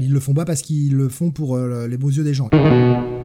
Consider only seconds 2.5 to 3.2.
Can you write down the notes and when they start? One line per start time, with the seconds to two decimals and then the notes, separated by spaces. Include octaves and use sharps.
2.53 D#3
2.59 C#3
2.65 D#3
2.71 B2